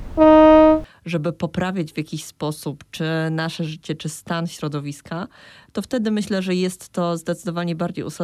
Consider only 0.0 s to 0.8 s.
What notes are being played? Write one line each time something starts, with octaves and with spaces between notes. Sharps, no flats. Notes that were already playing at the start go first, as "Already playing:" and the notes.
D#4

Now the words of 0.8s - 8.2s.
żeby poprawiać w jakiś sposób czy nasze życie, czy stan środowiska, to wtedy myślę, że jest to zdecydowanie bardziej